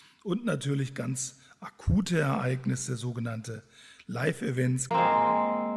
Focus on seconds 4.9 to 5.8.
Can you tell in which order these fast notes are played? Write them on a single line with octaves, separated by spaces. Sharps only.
A#3 C4 G#3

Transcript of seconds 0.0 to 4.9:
und natürlich ganz akute Ereignisse, sogenannte Live-Events,